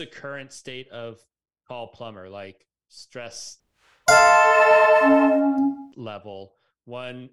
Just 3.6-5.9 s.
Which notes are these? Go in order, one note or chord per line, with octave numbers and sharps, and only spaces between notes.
A4 D#5 F5 A5 C6
C#4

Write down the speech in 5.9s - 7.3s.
level? One